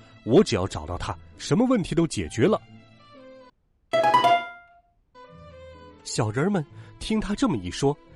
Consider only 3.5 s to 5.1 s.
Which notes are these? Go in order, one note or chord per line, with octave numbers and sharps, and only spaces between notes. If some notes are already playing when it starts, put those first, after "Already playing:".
E5
G#5
B5
F5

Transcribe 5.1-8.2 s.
小人们听他这么一说，